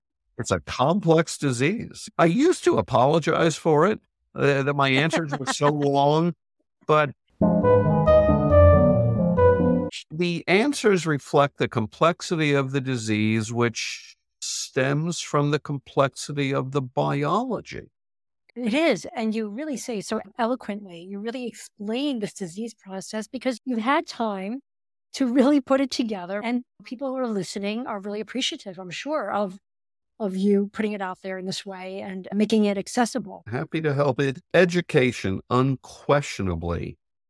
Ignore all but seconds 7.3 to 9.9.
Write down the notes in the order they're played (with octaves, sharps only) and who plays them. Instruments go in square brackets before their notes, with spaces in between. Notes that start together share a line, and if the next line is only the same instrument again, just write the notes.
[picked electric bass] F3 G#3 D4
[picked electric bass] G#2 [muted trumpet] B4
[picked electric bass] D#3 G#3
[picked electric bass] D#2 [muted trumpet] D#5
[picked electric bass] D3 G#3 D4
[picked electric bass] F2 [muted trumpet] D5
[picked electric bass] D3 F#3 B3
A#2
F3 G#3
[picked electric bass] F#2 [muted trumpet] B4
[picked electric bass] F3 B3 D4